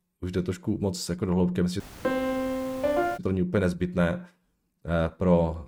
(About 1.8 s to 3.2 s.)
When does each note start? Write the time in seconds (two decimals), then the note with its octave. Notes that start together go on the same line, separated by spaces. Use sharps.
2.05 C4
2.83 D4
2.96 F4